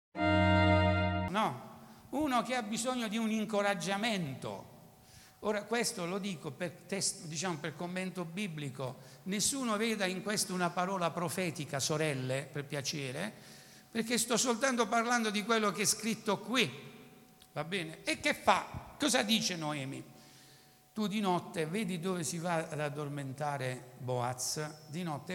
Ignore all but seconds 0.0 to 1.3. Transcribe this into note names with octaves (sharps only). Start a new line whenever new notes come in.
F#2 D#4 F5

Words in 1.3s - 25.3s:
no? Uno che ha bisogno di un incoraggiamento. Ora questo lo dico per, testo, diciamo, per commento biblico, nessuno veda in questo una parola profetica, sorelle, per piacere, perché sto soltanto parlando di quello che è scritto qui, va bene? E che fa? Cosa dice Noemi? Tu di notte vedi dove si va ad addormentare Boaz, di notte